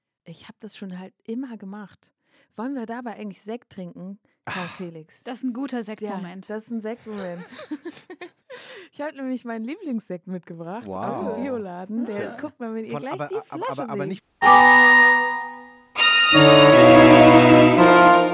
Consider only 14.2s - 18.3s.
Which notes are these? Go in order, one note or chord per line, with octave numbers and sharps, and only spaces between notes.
B3 G5 G#5 A#5 D6
D#6 F6 A#6
D3 D#4 E4 C#5
B2 E5 F5
F3 F4 A#4